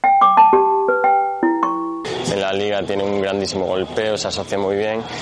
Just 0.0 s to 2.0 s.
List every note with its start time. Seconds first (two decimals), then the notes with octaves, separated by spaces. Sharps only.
0.04 G5
0.21 D6
0.37 A5
0.53 G4
0.88 B4
1.04 G5
1.43 E4
1.63 C#6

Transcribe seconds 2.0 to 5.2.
en la liga, tiene un grandísimo golpeo, se asocia muy bien.